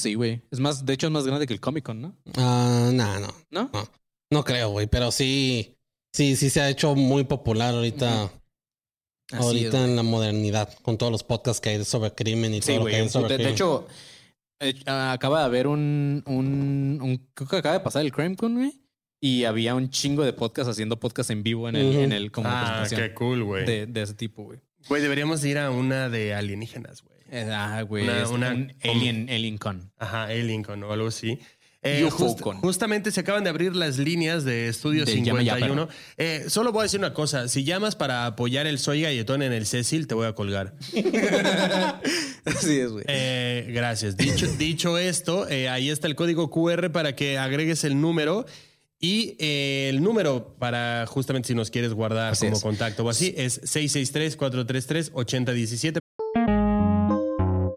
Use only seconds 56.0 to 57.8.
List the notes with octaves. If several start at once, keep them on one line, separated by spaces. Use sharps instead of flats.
A4
A#3
A1 G#3
F#2
D#4 C5
F#2